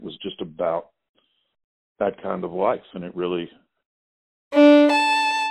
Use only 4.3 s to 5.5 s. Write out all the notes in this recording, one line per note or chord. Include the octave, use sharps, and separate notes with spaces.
D4
A5